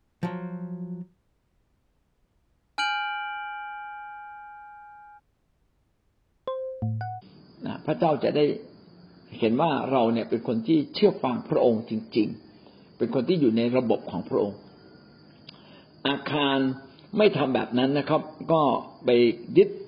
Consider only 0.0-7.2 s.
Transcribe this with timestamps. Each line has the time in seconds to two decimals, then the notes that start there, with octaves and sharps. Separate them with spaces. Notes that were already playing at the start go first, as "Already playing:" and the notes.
0.23 F3 F#3
2.78 G#5 F6 G6 D7 F#7
6.48 C5
6.82 A2
7.01 F#5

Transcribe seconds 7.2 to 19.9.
นะพระเจ้าจะได้เห็นว่าเราเนี่ยเป็นคนที่เชื่อฟังพระองค์จริงๆ เป็นคนที่อยู่ในระบบของพระองค์อาคารไม่ทำแบบนั้นนะครับก็ไปยึด